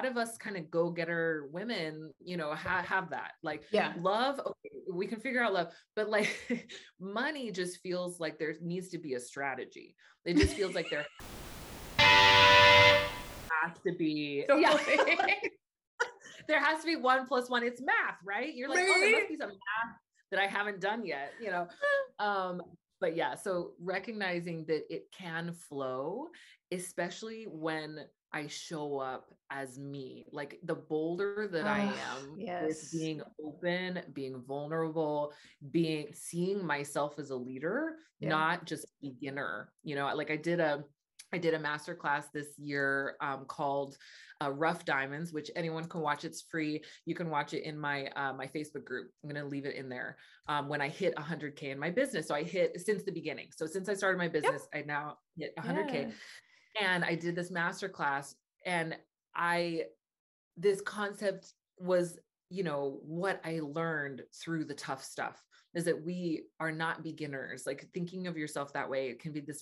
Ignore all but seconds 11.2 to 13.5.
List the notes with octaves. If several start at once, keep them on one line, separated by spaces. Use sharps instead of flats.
D4 B4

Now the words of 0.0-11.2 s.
of us kind of go getter women you know ha- have that like yeah. love okay, we can figure out love but like money just feels like there needs to be a strategy. It just feels like there